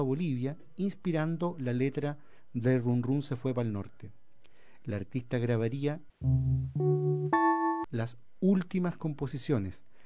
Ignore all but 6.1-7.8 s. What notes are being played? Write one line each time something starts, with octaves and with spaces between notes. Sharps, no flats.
D2 C3
D3 F#4
E4 A5 C#6 A6